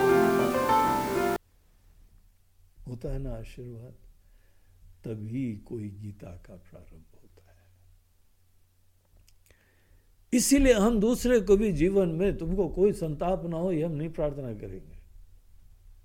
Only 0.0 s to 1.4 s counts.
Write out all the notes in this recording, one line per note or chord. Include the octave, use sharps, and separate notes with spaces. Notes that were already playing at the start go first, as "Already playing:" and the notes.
Already playing: C3 F3 C4 G4 A4
F4
A3
G4
B2 D5
C5
D4
A4
C2
G3
F4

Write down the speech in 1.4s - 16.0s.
होता है ना आशीर्वाद? तभी कोई गीता का प्रारंभ होता है। इसीलिए हम दूसरे को भी जीवन में तुमको कोई संताप ना हो, ये हम नहीं प्रार्थना करेंगे।